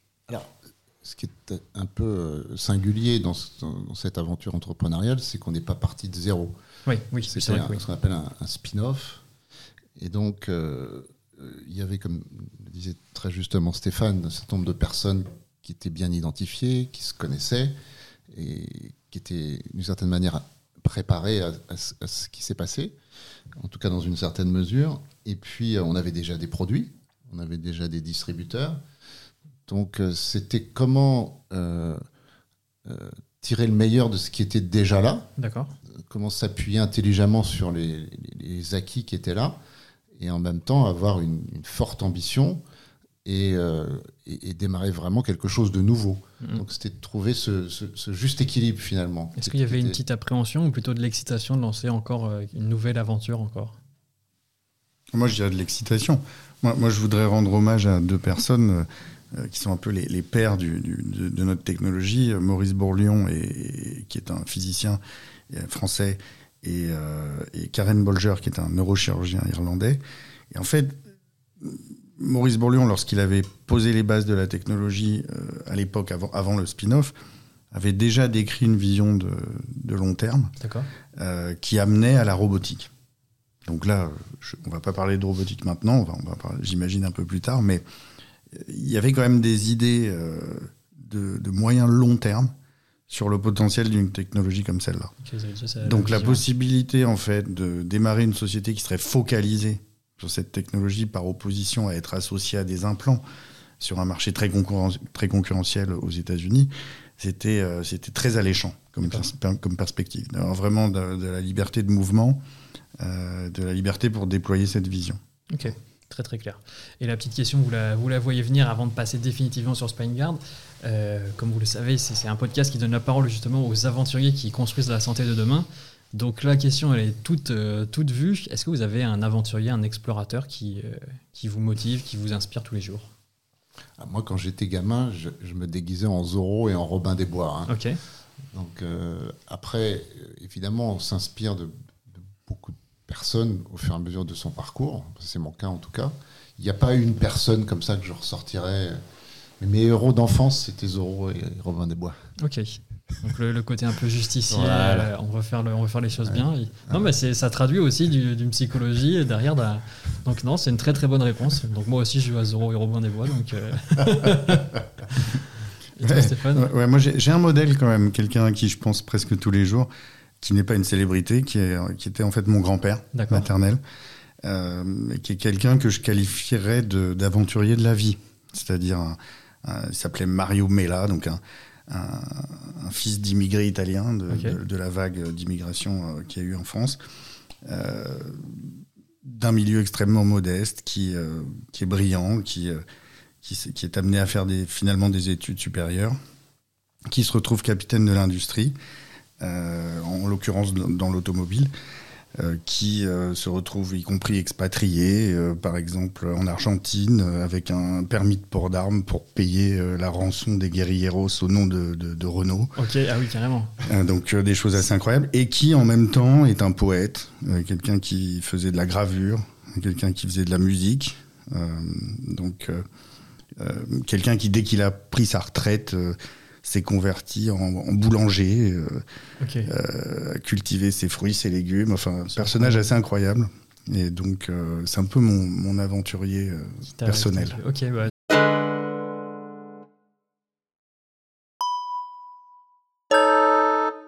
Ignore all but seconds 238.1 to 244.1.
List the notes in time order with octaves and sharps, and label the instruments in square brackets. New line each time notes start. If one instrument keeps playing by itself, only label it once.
[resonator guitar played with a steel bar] D3 G#3 E4 B4 D#5
[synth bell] B5
[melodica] D#4 A4 [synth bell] C#5 G6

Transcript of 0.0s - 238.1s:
Alors, ce qui est un peu euh, singulier dans, dans cette aventure entrepreneuriale, c'est qu'on n'est pas parti de zéro. Oui, oui, c'est ce oui. qu'on appelle un, un spin-off. Et donc, euh, il y avait, comme le disait très justement Stéphane, un certain nombre de personnes qui étaient bien identifiées, qui se connaissaient, et qui était d'une certaine manière préparé à, à, à ce qui s'est passé, en tout cas dans une certaine mesure. Et puis on avait déjà des produits, on avait déjà des distributeurs. Donc c'était comment euh, euh, tirer le meilleur de ce qui était déjà là. D'accord. Comment s'appuyer intelligemment sur les, les, les, acquis qui étaient là et en même temps avoir une, une forte ambition et, euh, et, et, démarrer vraiment quelque chose de nouveau. Mmh. Donc c'était de trouver ce, ce, ce, juste équilibre finalement. Est-ce qu'il y avait une petite appréhension ou plutôt de l'excitation de lancer encore euh, une nouvelle aventure encore? Moi je dirais de l'excitation. Moi, moi, je voudrais rendre hommage à deux personnes euh, qui sont un peu les, les pères du, du, de, de, notre technologie, Maurice Bourlion, et, qui est un physicien français, et, euh, et Karen Bolger, qui est un neurochirurgien irlandais. Et en fait, Maurice Bourlion, lorsqu'il avait posé les bases de la technologie euh, à l'époque, avant, avant, le spin-off, avait déjà décrit une vision de, de long terme euh, qui amenait à la robotique. Donc là, je, on va pas parler de robotique maintenant, on va, on va parler, j'imagine un peu plus tard, mais euh, il y avait quand même des idées euh, de, de moyen long terme sur le potentiel d'une technologie comme celle-là. Donc la possibilité en fait de démarrer une société qui serait focalisée sur cette technologie par opposition à être associée à des implants sur un marché très, concurren- très concurrentiel aux États-Unis, c'était euh, c'était très alléchant comme, D'accord. pers- comme perspective. D'avoir vraiment de, de la liberté de mouvement, euh, de la liberté pour déployer cette vision. Ok, très très clair. Et la petite question, vous la, vous la voyez venir avant de passer définitivement sur Spineguard. Euh, comme vous le savez, c'est un podcast qui donne la parole justement aux aventuriers qui construisent la santé de demain. Donc la question, elle est toute, euh, toute vue. Est-ce que vous avez un aventurier, un explorateur qui, euh, qui vous motive, qui vous inspire tous les jours? Ah, Moi, quand j'étais gamin, je, je me déguisais en Zorro et en Robin des Bois. hein. Donc euh, après, évidemment, on s'inspire de, de beaucoup de personnes au fur et à mesure de son parcours. C'est mon cas en tout cas. Il n'y a pas une personne comme ça que je ressortirais. Mais mes héros d'enfance, c'était Zorro et Robin des Bois. ok. Donc le, le côté un peu justicier, Voilà. euh, on, va faire le- on va faire les choses bien. Non, mais c'est- ça traduit aussi du- d'une psychologie derrière. Donc non, c'est une très très bonne réponse. Donc moi aussi, je joue à Zoro et Robin des Bois. Donc, euh, et toi, Ouais, Stéphane? Ouais, ouais, moi j'ai un modèle quand même, quelqu'un à qui je pense presque tous les jours, qui n'est pas une célébrité, qui, est, qui était en fait mon grand-père maternel, euh, qui est quelqu'un que je qualifierais d'aventurier de, la vie. C'est-à-dire, il s'appelait Mario Mella, donc un, un- un fils d'immigrés italiens de, de- de la vague d'immigration euh, qu'il y a eu en France. Euh, d'un milieu extrêmement modeste, qui, euh, qui est brillant, qui, euh, qui, qui est amené à faire des, finalement des études supérieures, qui se retrouve capitaine de l'industrie, euh, en l'occurrence dans, dans l'automobile, qui euh, se retrouve y compris expatrié, euh, par exemple en Argentine, euh, avec un permis de port d'armes pour payer euh, la rançon des guerrilleros au nom de, de, de Renault. Ok, ah oui, carrément. Euh, donc euh, des choses assez incroyables et qui en même temps est un poète, euh, quelqu'un qui faisait de la gravure, quelqu'un qui faisait de la musique, euh, donc euh, euh, quelqu'un qui dès qu'il a pris sa retraite euh, s'est converti en, en boulanger, euh, Ok. euh, a cultivé ses fruits, ses légumes, enfin un personnage assez incroyable. Et donc euh, c'est un peu mon, mon aventurier euh, personnel. Ok, bah, Voilà.